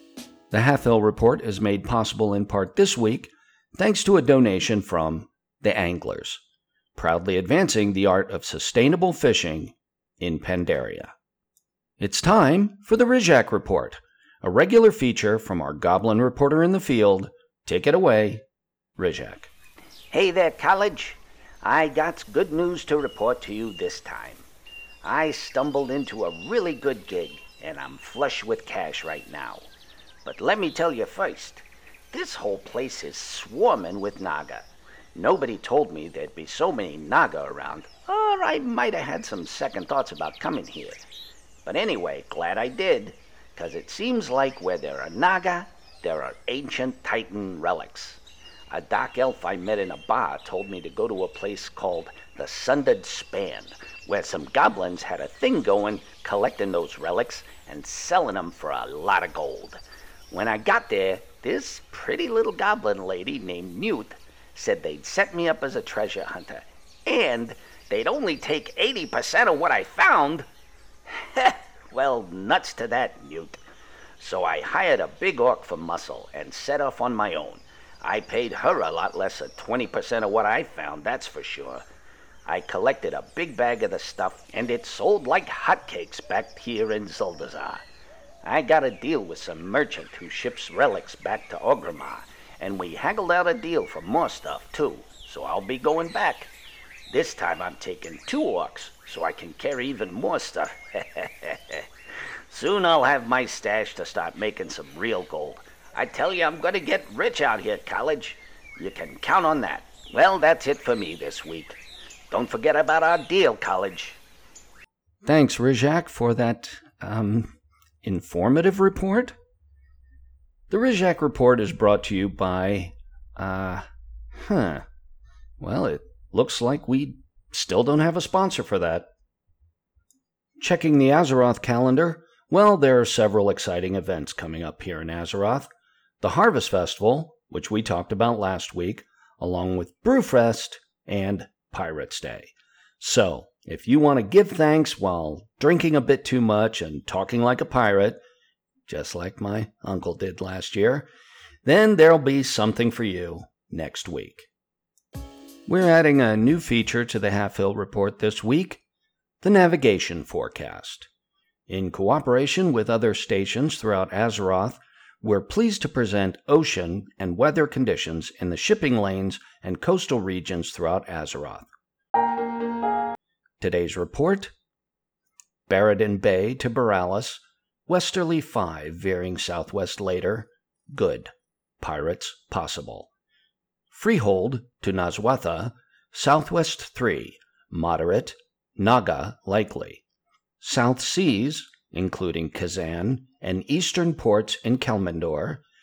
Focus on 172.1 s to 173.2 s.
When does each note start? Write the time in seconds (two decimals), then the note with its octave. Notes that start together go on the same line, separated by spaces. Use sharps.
172.14 A#3 G5 A#5
172.38 A#3
172.60 A#3
172.82 G#4 F5 G#5